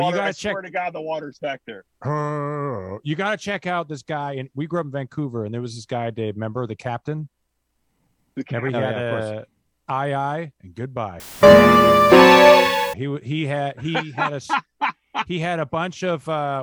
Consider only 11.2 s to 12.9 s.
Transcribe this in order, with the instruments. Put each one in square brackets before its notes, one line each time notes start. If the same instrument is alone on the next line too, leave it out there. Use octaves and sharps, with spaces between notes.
[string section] E2 A#2 [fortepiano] G#3 [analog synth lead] D5
[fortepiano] F#3 C4 [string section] B4 C#5 A5